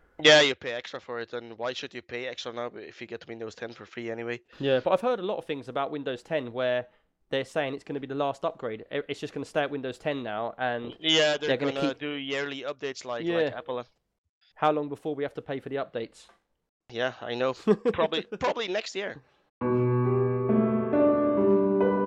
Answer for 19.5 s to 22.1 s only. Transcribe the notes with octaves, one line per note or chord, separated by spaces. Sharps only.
B2
G4
A3
D4
G3
B4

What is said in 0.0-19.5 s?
Yeah, you pay extra for it, and why should you pay extra now if you get Windows 10 for free anyway? Yeah, but I've heard a lot of things about Windows 10 where they're saying it's going to be the last upgrade. It's just going to stay at Windows 10 now, and Yeah, they're, They're gonna gonna, keep- do yearly updates like like Apple. How long before we have to pay for the updates? Yeah, I know. Probably probably next year.